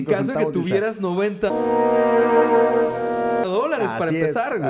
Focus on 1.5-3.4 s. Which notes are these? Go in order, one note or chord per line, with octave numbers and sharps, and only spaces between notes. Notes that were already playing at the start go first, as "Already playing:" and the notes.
Already playing: B2 A#3 D#4
E2 B2 A#3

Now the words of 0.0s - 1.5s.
En centavos. caso de que tuvieras 90